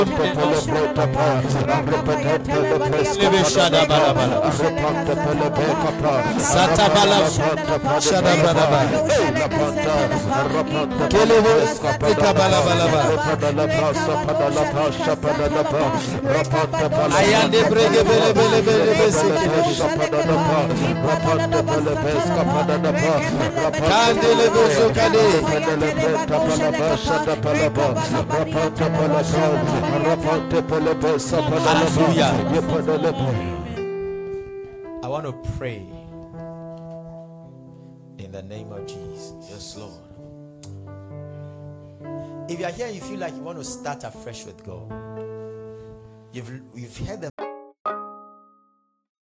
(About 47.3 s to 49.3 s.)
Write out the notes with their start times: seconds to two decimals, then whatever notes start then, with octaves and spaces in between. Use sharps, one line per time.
47.39 D4 G#4 C#5
47.86 G#3 C#4 D#4 D#6